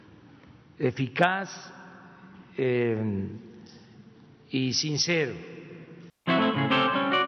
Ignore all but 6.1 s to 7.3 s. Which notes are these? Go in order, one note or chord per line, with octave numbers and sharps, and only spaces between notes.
F3 C4 E4 F#4 C5 E5
A3 C4 E4
A2 C#3 G#4
C4 C#4 G4 A4 C5
G3 C#4
F#4 D5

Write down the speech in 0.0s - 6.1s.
eficaz. Eh, y sincero.